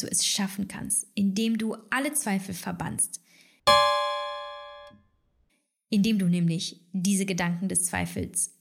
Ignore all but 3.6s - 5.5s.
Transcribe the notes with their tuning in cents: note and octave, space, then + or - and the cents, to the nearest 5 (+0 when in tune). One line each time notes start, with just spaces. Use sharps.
D5 -15 G#5 +0 C6 +0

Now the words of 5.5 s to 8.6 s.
indem du nämlich diese Gedanken des Zweifels